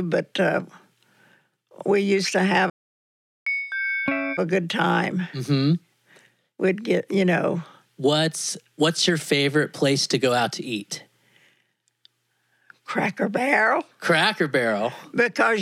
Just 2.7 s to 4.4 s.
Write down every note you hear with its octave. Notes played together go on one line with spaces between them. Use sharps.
C#7
G6
C#4 E5 D7